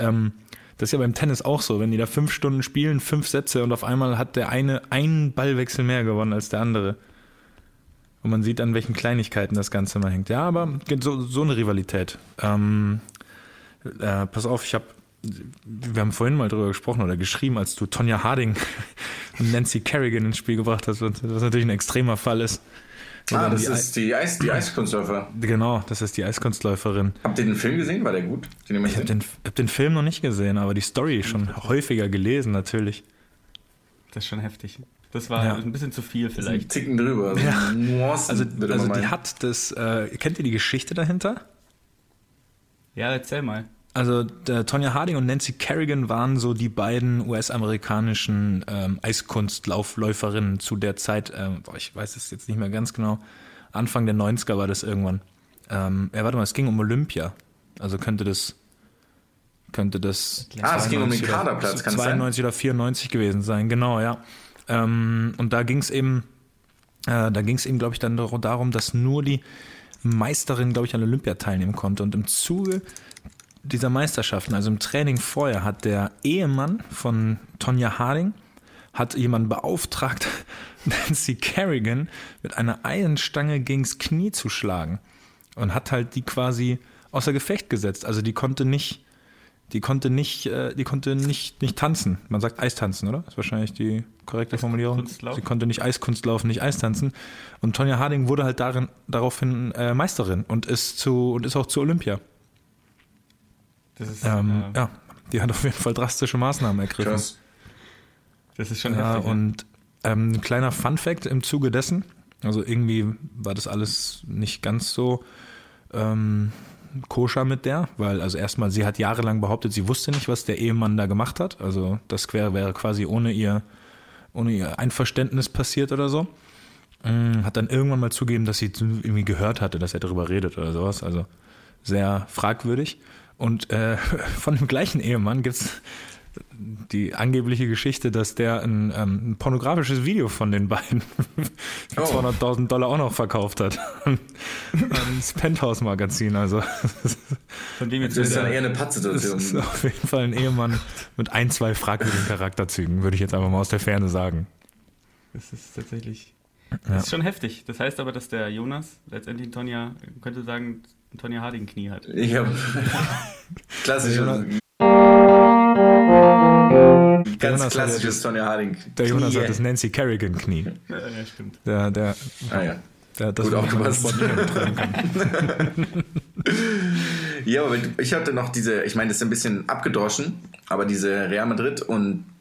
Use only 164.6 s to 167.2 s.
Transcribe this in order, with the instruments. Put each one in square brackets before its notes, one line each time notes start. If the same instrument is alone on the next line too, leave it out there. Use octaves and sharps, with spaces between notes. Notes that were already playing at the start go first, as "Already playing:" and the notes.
[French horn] G3 [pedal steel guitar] A#3
[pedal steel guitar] A#3
[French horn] G3 [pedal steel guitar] A#3
[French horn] F3
[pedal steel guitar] A#3
[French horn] E3
[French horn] C3 [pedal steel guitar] F3